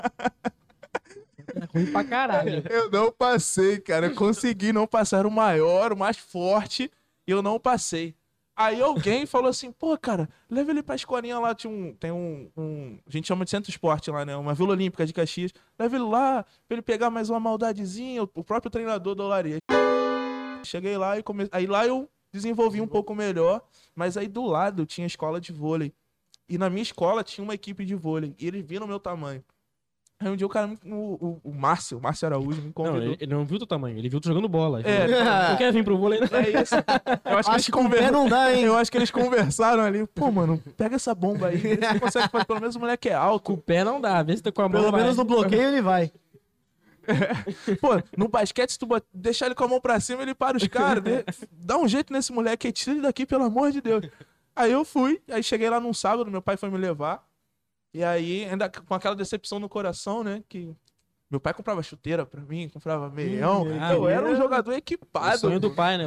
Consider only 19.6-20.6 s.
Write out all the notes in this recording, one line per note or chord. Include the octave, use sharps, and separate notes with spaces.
C4 G#4 B4 D5